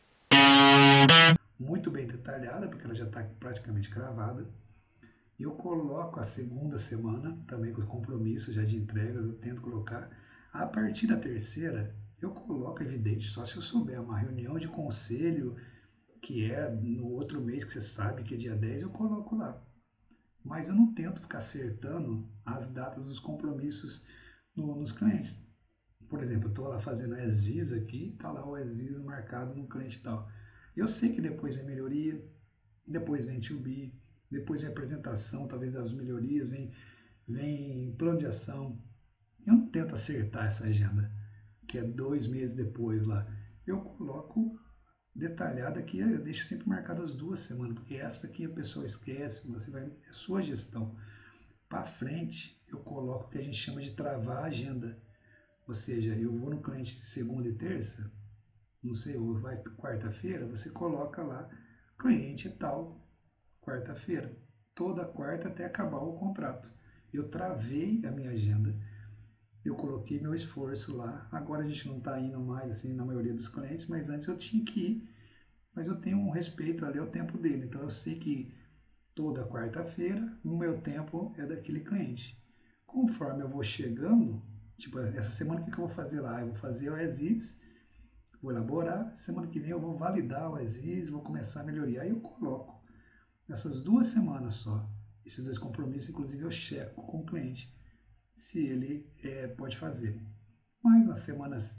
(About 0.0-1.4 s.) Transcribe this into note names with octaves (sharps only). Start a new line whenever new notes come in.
C#3
E3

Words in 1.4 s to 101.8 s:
muito bem detalhada, porque ela já está praticamente gravada. E eu coloco a segunda semana, também com compromisso já de entregas, eu tento colocar. A partir da terceira, eu coloco, evidente, só se eu souber uma reunião de conselho, que é no outro mês, que você sabe que é dia 10, eu coloco lá. Mas eu não tento ficar acertando as datas dos compromissos no, nos clientes. Por exemplo, eu estou lá fazendo ESIS aqui, está lá o ESIS marcado no cliente tal. Eu sei que depois vem melhoria, depois vem 2B, depois vem apresentação, talvez das melhorias, vem, vem plano de ação. Eu não tento acertar essa agenda, que é dois meses depois lá. Eu coloco detalhada aqui, eu deixo sempre marcado as duas semanas, porque essa aqui a pessoa esquece, você vai, é sua gestão. Para frente, eu coloco o que a gente chama de travar a agenda. Ou seja, eu vou no cliente segunda e terça, não sei, ou vai quarta-feira, você coloca lá cliente tal, quarta-feira. Toda quarta até acabar o contrato. Eu travei a minha agenda, eu coloquei meu esforço lá. Agora a gente não está indo mais assim na maioria dos clientes, mas antes eu tinha que ir. Mas eu tenho um respeito ali ao tempo dele. Então eu sei que toda quarta-feira o meu tempo é daquele cliente. Conforme eu vou chegando, Tipo, essa semana o que, eu vou fazer lá? Eu vou fazer o ESIS, vou elaborar, semana que vem eu vou validar o ESIS, vou começar a melhorar. Aí eu coloco essas duas semanas só, esses dois compromissos, inclusive eu checo com o cliente se ele é, pode fazer. Mas na semana